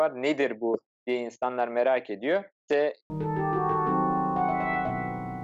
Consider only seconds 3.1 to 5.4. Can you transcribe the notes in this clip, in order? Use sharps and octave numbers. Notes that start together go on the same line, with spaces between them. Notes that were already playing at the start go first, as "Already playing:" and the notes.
Already playing: D#3 G3 D#4
A4
G4
F#4
A4
F#3 C4 D#4 A4
F#5
E5
E5
F#5
B2 F#3 B3 E4 E5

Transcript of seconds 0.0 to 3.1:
var. Nedir bu diye insanlar merak ediyor. İşte